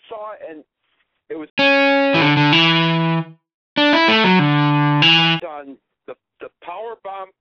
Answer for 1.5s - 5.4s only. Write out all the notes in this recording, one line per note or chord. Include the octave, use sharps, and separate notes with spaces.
C#4
E3
D3
D3
E3
D4
E4
A3
F#3
D3
E3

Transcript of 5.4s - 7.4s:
on the Powerbomb